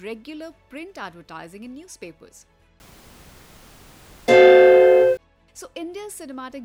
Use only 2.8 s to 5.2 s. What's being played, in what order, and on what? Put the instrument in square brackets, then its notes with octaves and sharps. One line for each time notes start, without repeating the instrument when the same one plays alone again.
[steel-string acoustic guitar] B2 A4 F5 [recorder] C5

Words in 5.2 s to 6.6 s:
So, India's cinematic